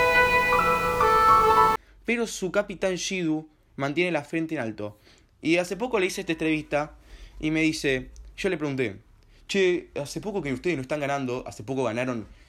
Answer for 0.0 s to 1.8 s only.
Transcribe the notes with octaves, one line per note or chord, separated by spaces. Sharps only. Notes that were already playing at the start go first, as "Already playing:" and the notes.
Already playing: B4 E5 G#5
F#6
D6
E6
A4 D6
C#6
A4
A5
B5